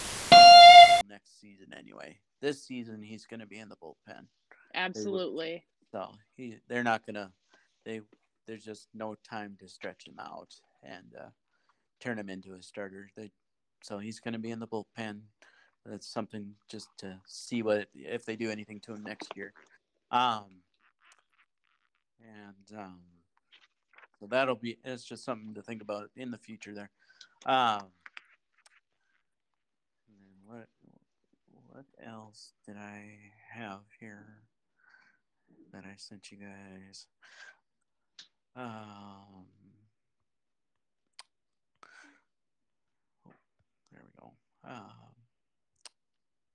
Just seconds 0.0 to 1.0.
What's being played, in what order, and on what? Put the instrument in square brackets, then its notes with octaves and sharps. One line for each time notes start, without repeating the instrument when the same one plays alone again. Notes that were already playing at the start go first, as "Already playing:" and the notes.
[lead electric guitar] F5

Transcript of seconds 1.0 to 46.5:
next season anyway. This season, he's going to be in the bullpen. Absolutely. So he, they're not to, they, there's just no time to stretch him out and uh, turn him into a starter. They, so he's to be in the bullpen. That's something just to see what if they do anything to him next year. Um, and um, so that'll be it's just something to think about in the future there. Um, and what what else did I have here that I sent you guys? Um, oh, there we go. Um,